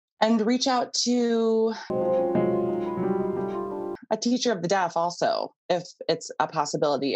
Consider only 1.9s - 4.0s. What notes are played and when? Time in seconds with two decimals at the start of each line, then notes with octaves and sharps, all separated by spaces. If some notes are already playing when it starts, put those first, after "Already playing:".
Already playing: F#3 G#3 C4 D#4
2.01 F3
2.17 C#4
2.35 F#3 G#3 A#3
2.52 F4
2.69 D#4
2.86 B4
2.97 F#3
3.03 G3 G4
3.20 D#4
3.37 G3 A3
3.54 F4
3.71 D4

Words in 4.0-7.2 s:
a teacher of the deaf also if it's a possibility.